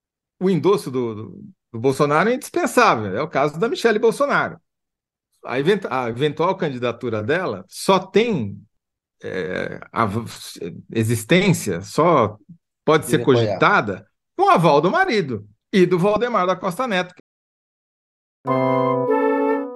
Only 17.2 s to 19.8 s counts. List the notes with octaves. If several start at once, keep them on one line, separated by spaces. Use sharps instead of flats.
C3 B3 C6
C#4 A4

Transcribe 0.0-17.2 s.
o endosso do, do, do Bolsonaro é indispensável. É o caso da Michelle Bolsonaro. a, event, a eventual candidatura dela só tem é, a existência, só pode ser cogitada com o aval do marido e do Valdemar da Costa Neto, que